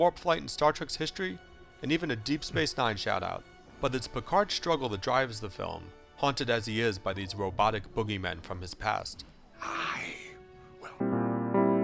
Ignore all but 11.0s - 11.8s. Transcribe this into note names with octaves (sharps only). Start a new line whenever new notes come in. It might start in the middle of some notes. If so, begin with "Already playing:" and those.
Already playing: A#2 G3 C4 E4
A#2
G3 C4 E4